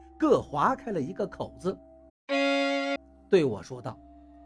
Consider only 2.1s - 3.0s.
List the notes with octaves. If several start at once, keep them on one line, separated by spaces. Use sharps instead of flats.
C#4 F5